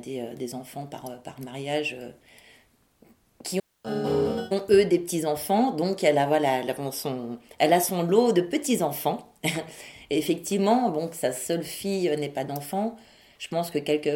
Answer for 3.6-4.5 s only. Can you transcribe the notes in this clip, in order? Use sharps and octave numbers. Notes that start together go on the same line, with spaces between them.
A2 D3 G#3
E2 D3 F#3 G#3 A#3 C4
F#2 A2 F3 A#3
F#4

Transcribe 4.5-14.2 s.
ont eux des petits enfants, donc elle a son, lot de petits enfants. Effectivement, bon, sa seule fille n'ait pas d'enfant, je pense que quelque